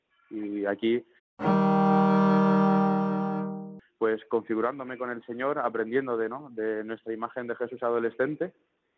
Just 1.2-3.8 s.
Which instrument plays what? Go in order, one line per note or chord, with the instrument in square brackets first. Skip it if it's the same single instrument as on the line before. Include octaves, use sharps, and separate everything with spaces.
[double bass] D#3 G3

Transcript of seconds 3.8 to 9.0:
pues configurándome con el Señor, aprendiendo de, ¿no? de nuestra imagen de Jesús adolescente